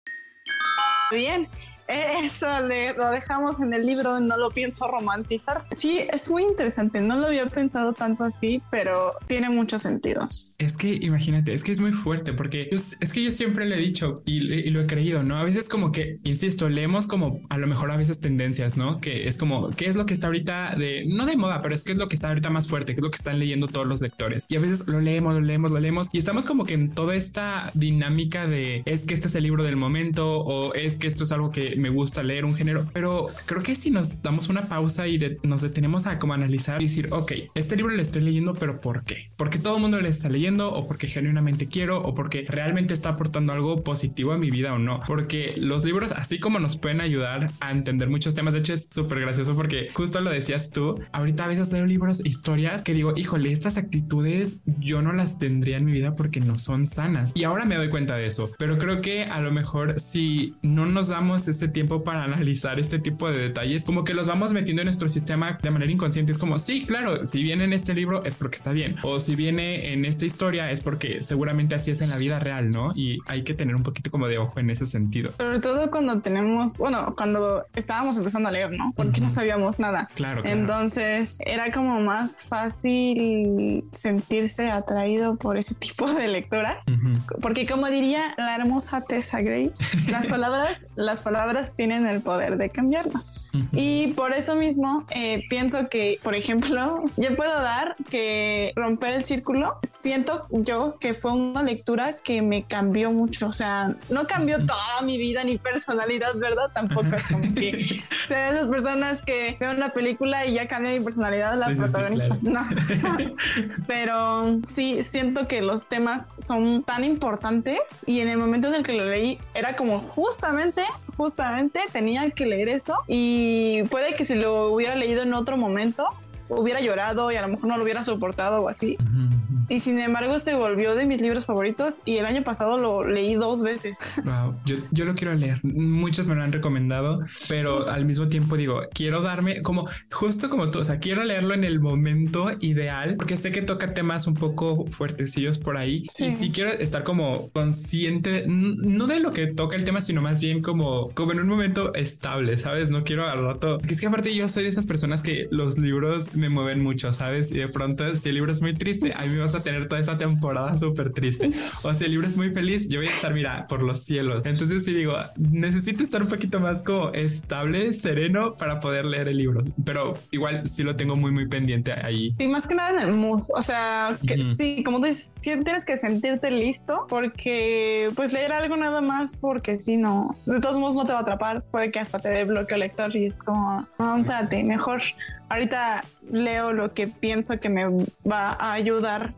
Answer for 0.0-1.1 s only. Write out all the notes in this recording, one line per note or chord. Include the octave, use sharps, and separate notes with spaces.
A#6
G6 G#6 C#7 G7
D#6 E6
G#5 C6 F#7